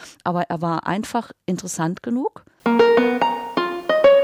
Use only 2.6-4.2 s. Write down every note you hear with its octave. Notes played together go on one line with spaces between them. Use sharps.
A#3
A#4
B3
A#5
F4
D#5
C#5